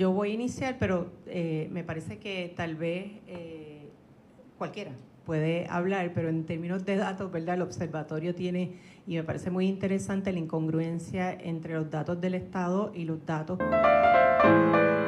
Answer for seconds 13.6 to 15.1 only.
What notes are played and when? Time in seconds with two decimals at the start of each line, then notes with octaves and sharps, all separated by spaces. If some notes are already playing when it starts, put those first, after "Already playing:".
Already playing: E2 D3 A3 C5
13.72 E5
13.83 D5 F5
14.03 F5
14.14 C5 E5
14.40 D5
14.44 A2 E3 G#3 C5
14.73 B4 D5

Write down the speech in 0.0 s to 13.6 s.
Yo voy a iniciar, pero eh, me parece que tal vez eh, cualquiera puede hablar, pero en términos de datos, ¿verdad? El observatorio tiene, y me parece muy interesante, la incongruencia entre los datos del Estado y los datos